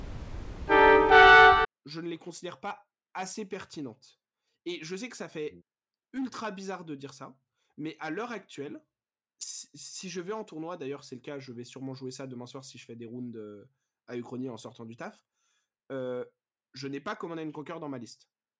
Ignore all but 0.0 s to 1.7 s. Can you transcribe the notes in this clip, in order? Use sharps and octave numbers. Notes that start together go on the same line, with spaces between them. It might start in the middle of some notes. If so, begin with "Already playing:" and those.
D4 D#4 G4 A4
G4 A4 F#5